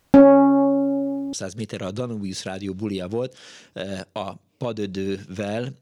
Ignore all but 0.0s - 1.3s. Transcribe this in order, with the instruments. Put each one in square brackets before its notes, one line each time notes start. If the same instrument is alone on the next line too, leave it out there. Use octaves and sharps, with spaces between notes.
[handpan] C#4